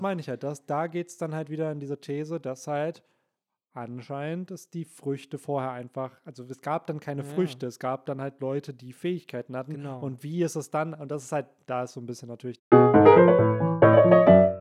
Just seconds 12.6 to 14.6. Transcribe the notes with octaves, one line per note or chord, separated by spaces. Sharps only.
B2 G#4
G#2 A4
G#4 A#4
B4
F3 A#4 C5
B4 C#5
A2
E3
A2 C#5 D#5
D5
C#5 D#5
F3
C#5 D#5
F#2 D5 E5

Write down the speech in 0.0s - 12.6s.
meine ich halt. Das, da geht es dann halt wieder in diese These, dass halt anscheinend es die Früchte vorher einfach, also es gab dann keine Ja. Früchte, es gab dann halt Leute, die Fähigkeiten hatten. Genau. Und wie ist es dann, und das ist halt, da ist so ein bisschen natürlich